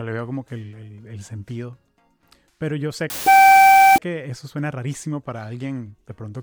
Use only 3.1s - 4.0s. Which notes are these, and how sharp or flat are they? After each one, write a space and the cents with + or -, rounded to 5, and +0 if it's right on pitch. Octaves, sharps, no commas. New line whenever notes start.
G5 -15